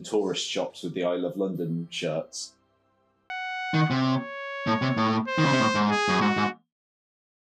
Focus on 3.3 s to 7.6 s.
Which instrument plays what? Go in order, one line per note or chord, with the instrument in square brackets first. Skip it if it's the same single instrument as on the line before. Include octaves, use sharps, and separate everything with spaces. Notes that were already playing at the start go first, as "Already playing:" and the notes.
Already playing: [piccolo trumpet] F#5
[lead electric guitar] D#3
C3
[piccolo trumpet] C#5
[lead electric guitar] A2
C3
A2
[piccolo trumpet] C5
[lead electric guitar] D#3
C#3
C3
A2
G#2
[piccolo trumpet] G#4
[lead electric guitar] F#2
[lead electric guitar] G#2 [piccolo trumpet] F#4
[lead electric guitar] G#2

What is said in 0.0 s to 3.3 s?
tourist shops with the "I Love London" shirts.